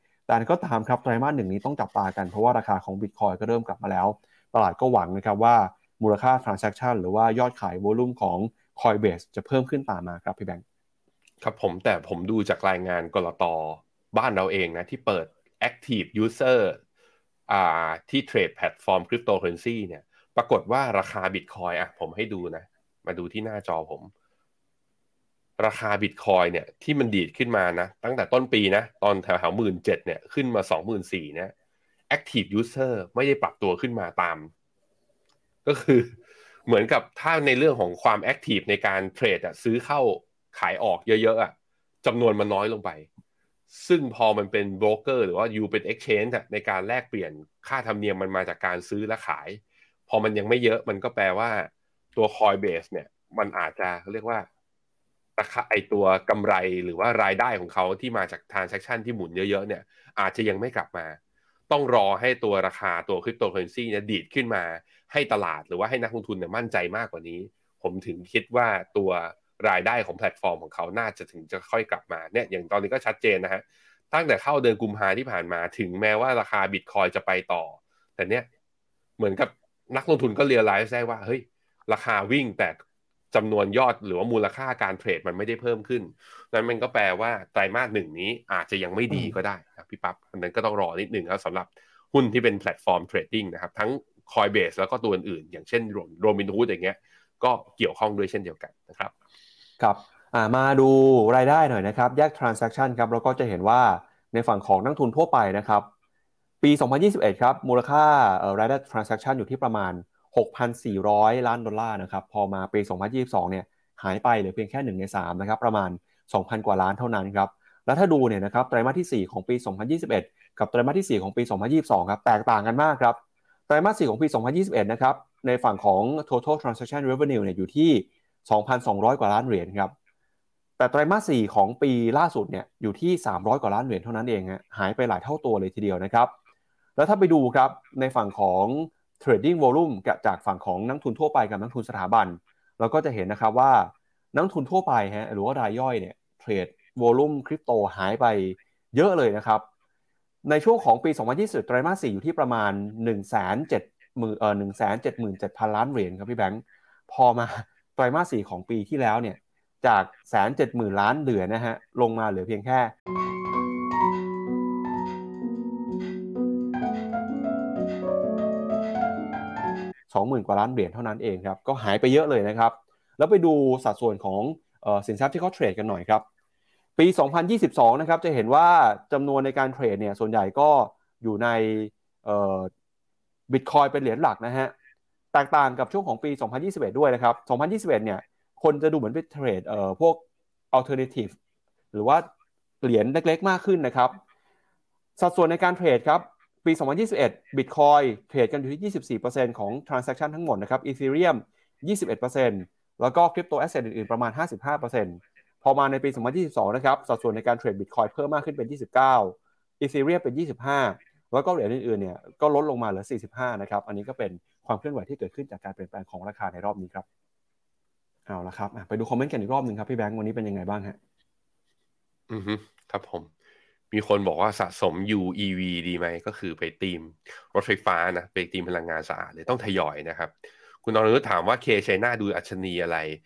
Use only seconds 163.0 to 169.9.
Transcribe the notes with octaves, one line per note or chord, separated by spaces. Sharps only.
F#3 C6
C#6
C6
C6
B3 C#6
A#5
F#3 B5
B3
A5
F#3 A#5
A#3
F#3
B3
G5
A3 F#5
F5
C#4
E5
F#3 D#5
C#5
D5
A3
D#5
A3 E5
F#5
F5
D4
G5
A5
F#3 G#5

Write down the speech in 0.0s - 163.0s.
แต่ก็ตามครับไตรมาสหนึ่งนี้ต้องจับตากันเพราะว่าราคาของบิตคอยน์ก็เริ่มกลับมาแล้วตลาดก็หวังนะครับว่า มูลค่า transaction หรือว่ายอดขาย volume ของ Coinbase จะเพิ่มขึ้นตามมาครับพี่แบงค์ ครับผมแต่ผมดูจากรายงานกลตบ้านเราเองนะที่เปิด Active User อ่าที่เทรดแพลตฟอร์มคริปโตเคอเรนซีเนี่ยปรากฏว่าราคาบิตคอยน์อะผมให้ดูนะมาดูที่หน้าจอผมราคาบิตคอยน์เนี่ยที่มันดีดขึ้นมานะ ตั้งแต่ต้นปีนะ ตอนแถวแถวหมื่นเจ็ดเนี่ยขึ้นมาสองหมื่นสี่เนี่ย Active User ไม่ได้ปรับตัวขึ้นมาตาม ก็คือเหมือนกับถ้าในเรื่องของความแอคทีฟในการเทรดอะซื้อเข้าขายออกเยอะๆอะจำนวนมันน้อยลงไป ซึ่งพอมันเป็นโบรกเกอร์หรือว่ายูเป็น exchange ในการแลกเปลี่ยน ค่าธรรมเนียมมันมาจากการซื้อและขายพอมันยังไม่เยอะมันก็แปลว่า ตัว Coinbase เนี่ย มันอาจจะเรียกว่าราคาไอตัวกำไร หรือว่ารายได้ของเขาที่มาจาก transaction ที่หมุนเยอะๆเนี่ย อาจจะยังไม่กลับมาต้องรอให้ตัวราคาตัวคริปโตเคอเรนซีเนี่ยดีดขึ้นมาให้ตลาดหรือว่าให้นักลงทุนเนี่ยมั่นใจมากกว่านี้ผมถึงคิดว่าตัวรายได้ของแพลตฟอร์มของเขาน่าจะถึงจะค่อยกลับมาเนี่ยอย่างตอนนี้ก็ชัดเจนนะฮะตั้งแต่เข้าเดือนกุมภาที่ผ่านมาถึงแม้ว่าราคาบิตคอยน์จะไปต่อแต่เนี้ยเหมือนกับ นักลงทุนก็ realize ได้ว่าเฮ้ย ราคาวิ่งแต่จำนวนยอดหรือว่ามูลค่าการเทรดมันไม่ได้เพิ่มขึ้นนั้นมันก็แปลว่าไตรมาสหนึ่งนี้อาจจะยังไม่ดีก็ได้นะพี่ปั๊บอันนั้นก็ต้องรอนิดหนึ่งครับสำหรับ หุ้นที่เป็นแพลตฟอร์ม trading นะครับ ทั้ง Coinbase แล้วก็ตัวอื่นๆอย่างเช่น โรมินฮูดอย่างเงี้ยก็เกี่ยวข้องด้วยเช่นเดียวกันนะครับครับมาดู รายได้หน่อยนะครับ แยก transaction ครับเราก็จะเห็นว่า ในฝั่งของนักทุนทั่วไปนะครับปี 2021 ครับ มูลค่า รายได้ transaction อยู่ที่ประมาณ 6,400 ล้านดอลลาร์นะครับ พอมาปี 2022 เนี่ย หายไปเหลือเพียงแค่ 1 ใน 3 นะครับ ประมาณ 2,000 กว่าล้านเท่านั้นครับ แล้วถ้าดูเนี่ยนะครับ ไตรมาสที่ 4 ของปี 2021 กับไตรมาสที่ 4 ของปี 2022 ครับ แตกต่างกันมากครับ ไตรมาส 4 ของปี 2021 นะครับ ในฝั่งของ total transaction revenue เนี่ยอยู่ที่ 2,200 กว่าล้านเหรียญครับ แต่ไตรมาสสี่ของปีล่าสุดเนี่ยอยู่ที่ 300 กว่าล้านเหรียญเท่านั้นเองฮะหายไปหลายเท่าตัวเลยทีเดียวนะครับ แล้วถ้าไปดูครับในฝั่งของ trading volume จากฝั่งของนักทุนทั่วไปกับนักทุนสถาบันเราก็จะเห็นนะครับว่านักทุนทั่วไปฮะหรือว่ารายย่อยเนี่ยเทรดวอลุ่มคริปโตหายไปเยอะเลยนะครับ ในช่วงของปี 2020 ไตรมาส 4 อยู่ที่ประมาณ 1 7 0 0 0 0เอ่อ 177,000 ล้านเหรียญครับพี่แบงค์ พอมา ไตรมาส4ของปีที่แล้วเนี่ย จากแสนเจ็ดหมื่นล้านเหรียญนะฮะลงมาเหลือเพียงแค่